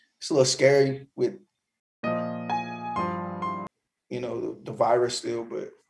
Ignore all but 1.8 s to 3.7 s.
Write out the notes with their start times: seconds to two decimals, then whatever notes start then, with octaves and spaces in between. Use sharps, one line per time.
2.03 A#2 F3 D#5
2.50 G#5
2.96 G2 F3 C6
3.42 C6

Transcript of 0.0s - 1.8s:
it's a little scary with